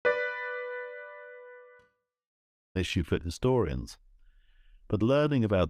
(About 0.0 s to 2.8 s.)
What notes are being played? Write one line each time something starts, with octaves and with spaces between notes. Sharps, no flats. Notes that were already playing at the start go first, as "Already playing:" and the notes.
B4 D5